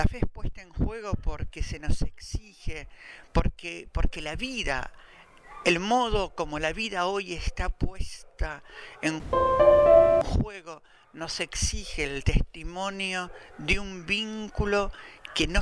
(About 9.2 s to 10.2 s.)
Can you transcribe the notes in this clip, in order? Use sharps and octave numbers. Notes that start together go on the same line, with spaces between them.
C5
D5
E5